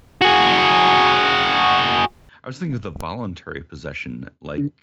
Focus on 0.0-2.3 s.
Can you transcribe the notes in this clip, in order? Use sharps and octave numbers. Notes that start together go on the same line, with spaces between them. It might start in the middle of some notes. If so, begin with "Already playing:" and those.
F#4 G#4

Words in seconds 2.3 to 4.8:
I was thinking of the voluntary possession, like Mhm.